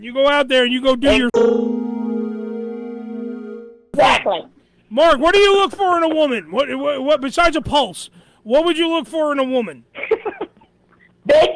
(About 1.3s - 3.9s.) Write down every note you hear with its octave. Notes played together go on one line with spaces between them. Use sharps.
A3 B3 G#4 A#4